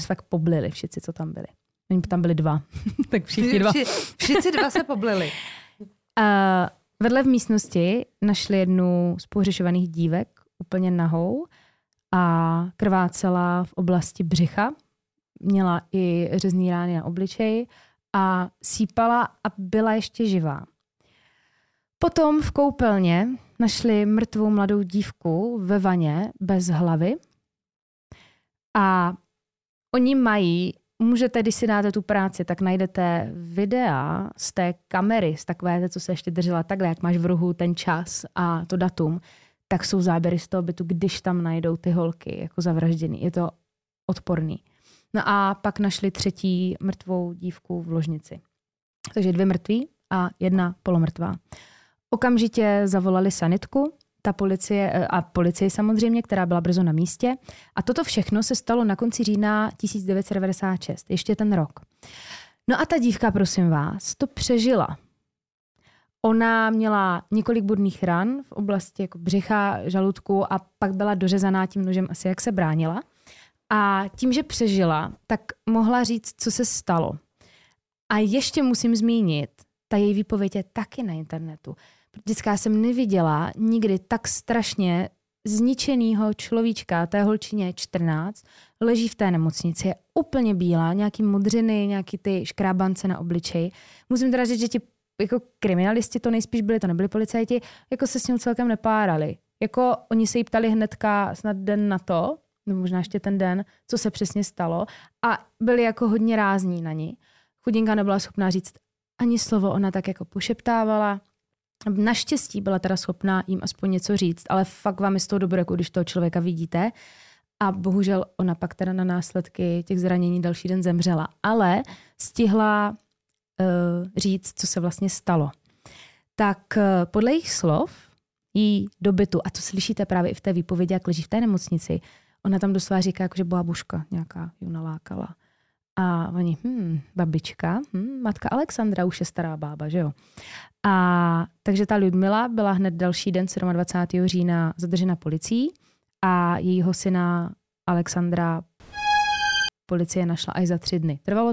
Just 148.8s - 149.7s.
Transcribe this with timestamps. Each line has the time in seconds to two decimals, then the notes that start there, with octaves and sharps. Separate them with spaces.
148.92 G#5
149.28 G6